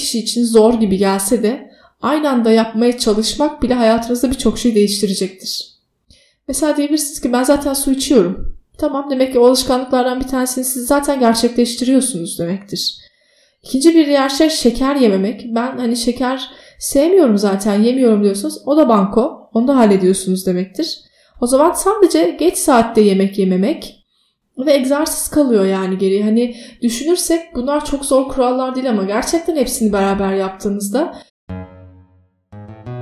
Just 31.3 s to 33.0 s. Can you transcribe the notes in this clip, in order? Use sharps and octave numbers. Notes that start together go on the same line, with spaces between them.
F#2
G#2
A2
B2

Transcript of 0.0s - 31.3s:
kişi için zor gibi gelse de aynı anda yapmaya çalışmak bile hayatınızda birçok şey değiştirecektir. Mesela diyebilirsiniz ki ben zaten su içiyorum. Tamam demek ki o alışkanlıklardan bir tanesini siz zaten gerçekleştiriyorsunuz demektir. İkinci bir diğer şey şeker yememek. Ben hani şeker sevmiyorum zaten yemiyorum diyorsunuz. O da banko. Onu da hallediyorsunuz demektir. O zaman sadece geç saatte yemek yememek ve egzersiz kalıyor yani geriye. Hani düşünürsek bunlar çok zor kurallar değil ama gerçekten hepsini beraber yaptığınızda